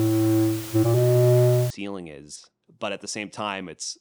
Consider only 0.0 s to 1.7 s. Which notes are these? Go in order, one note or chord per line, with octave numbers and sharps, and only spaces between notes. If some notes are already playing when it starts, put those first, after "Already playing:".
Already playing: A2
A2
A#2
B2